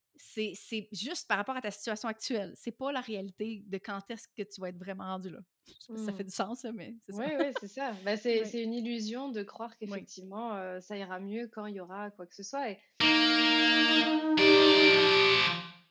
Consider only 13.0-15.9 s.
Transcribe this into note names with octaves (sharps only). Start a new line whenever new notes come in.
A#3 D#4
F3 G4 D5